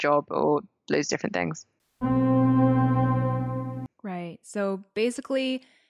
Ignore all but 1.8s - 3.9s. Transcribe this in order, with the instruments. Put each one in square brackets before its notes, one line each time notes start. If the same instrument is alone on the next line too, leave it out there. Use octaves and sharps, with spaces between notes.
[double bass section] B1 C4